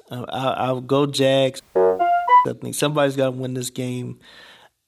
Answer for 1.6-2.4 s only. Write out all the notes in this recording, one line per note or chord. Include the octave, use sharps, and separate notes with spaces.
F#2
F5
B5